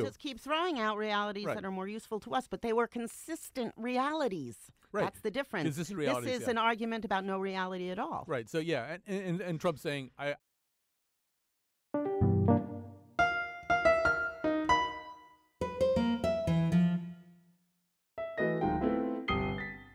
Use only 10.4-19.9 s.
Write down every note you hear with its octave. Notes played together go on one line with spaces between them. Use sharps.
D4
G4
G2 B2 E3
A#3 D4
F5
F5
E5
F6
D#4
B5
B4
C5
A#3
E5
E3
F3
E5
E3 A3 F#4 B4 D#5 A#6
D1 D#3 G#3 D#4 F4 G5
A3 B3 C4 E4 F4
G1 C3 G4 D#6 C7 G7
A6 B6